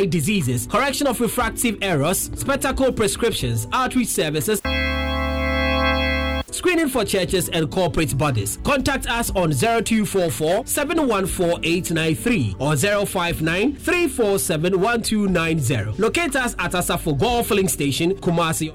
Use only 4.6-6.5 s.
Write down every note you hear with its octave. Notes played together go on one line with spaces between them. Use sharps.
D2 C4 C5 E5 G#5 C#6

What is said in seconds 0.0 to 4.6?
diseases, correction of refractive errors, spectacle prescriptions, outreach services,